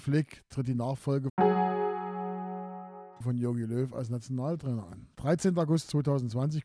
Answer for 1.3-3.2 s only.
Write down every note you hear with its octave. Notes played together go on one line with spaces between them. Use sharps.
F#3 G#4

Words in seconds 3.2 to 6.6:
von Jogi Löw als Nationaltrainer an. 13. August 2020.